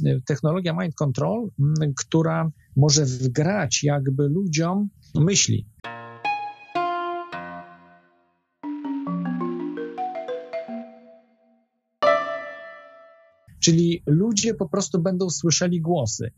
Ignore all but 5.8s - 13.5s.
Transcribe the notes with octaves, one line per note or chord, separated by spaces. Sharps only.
A#2
G#5
F4
F2
D4
C#4
F3
B3
F4
D4
A#4
F#5
E5
B4
E5
A#3
D5 E5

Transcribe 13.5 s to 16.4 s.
czyli ludzie po prostu będą słyszeli głosy